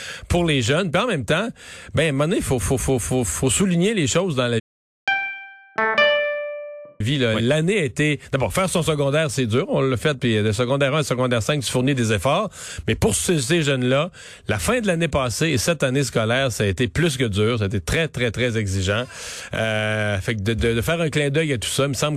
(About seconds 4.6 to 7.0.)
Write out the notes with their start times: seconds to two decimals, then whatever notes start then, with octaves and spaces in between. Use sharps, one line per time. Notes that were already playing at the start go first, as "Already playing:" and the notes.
5.08 G5
5.78 A3
5.98 D5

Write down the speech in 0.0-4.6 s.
pour les jeunes. Puis en même temps, ben, à un moment donné, faut, faut, faut, faut, faut souligner les choses dans la